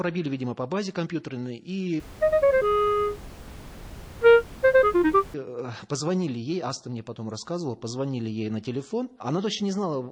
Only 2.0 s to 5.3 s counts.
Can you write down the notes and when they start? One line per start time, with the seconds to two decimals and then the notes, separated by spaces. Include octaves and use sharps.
2.22 D#5
2.32 D#5
2.43 C#5
2.52 C5
2.62 G#4
4.24 A#4
4.64 C5
4.74 C5
4.83 G#4
4.94 F4
5.04 D#4
5.14 G4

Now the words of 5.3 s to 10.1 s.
э, позвонили ей, Аста мне потом рассказывала, позвонили ей на телефон. Она точно не знала,